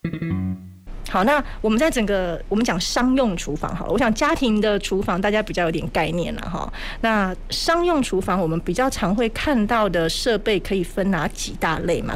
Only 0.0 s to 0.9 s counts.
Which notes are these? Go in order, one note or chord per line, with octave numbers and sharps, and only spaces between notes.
E3
D#3
E3
F#2